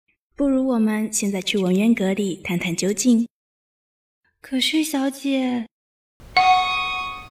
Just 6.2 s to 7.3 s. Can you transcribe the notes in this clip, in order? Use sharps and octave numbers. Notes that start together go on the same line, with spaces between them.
F#5 C#6 D#6